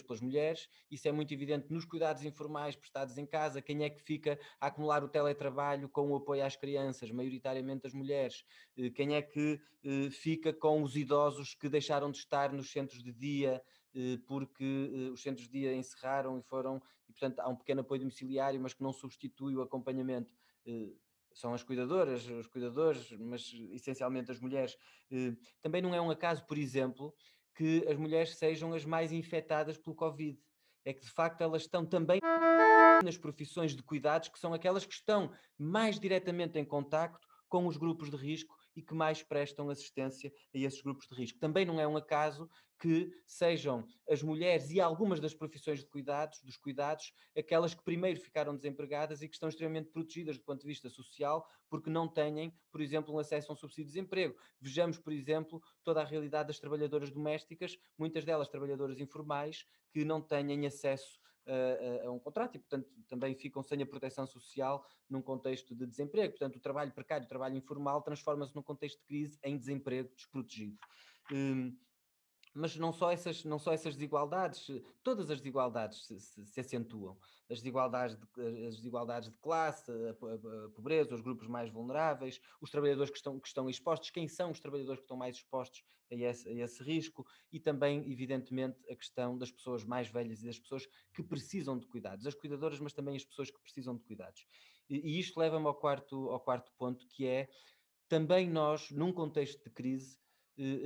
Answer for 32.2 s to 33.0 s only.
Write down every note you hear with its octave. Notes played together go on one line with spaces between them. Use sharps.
E4
E4
A4
E4